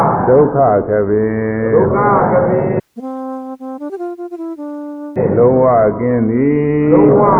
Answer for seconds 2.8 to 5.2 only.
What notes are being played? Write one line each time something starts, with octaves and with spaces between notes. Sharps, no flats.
A#3
C4
C4
D4
G4
F4
F4
F4
E4
D4